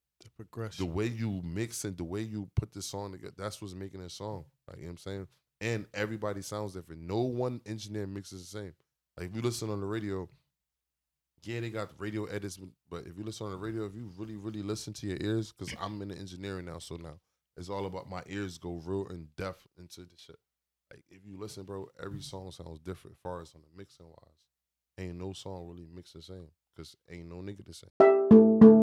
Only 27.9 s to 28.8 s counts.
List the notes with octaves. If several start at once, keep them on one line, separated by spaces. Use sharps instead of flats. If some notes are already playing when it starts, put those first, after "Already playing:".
G4 E5
A3
A3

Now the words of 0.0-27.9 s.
The progression. the way you mix and the way you put the song together, that's what's making a song. Like you know what I'm saying? And everybody sounds different. No one engineer mixes the same. Like if you listen on the radio, yeah, they got radio edits, but if you listen on the radio, if you really, really listen to your ears, because I'm in the engineering now, so now it's all about my ears go real in depth into the shit. Like if you listen, bro, every song sounds different. As far as on the mixing wise, ain't no song really mixed the same, because ain't no nigga the same.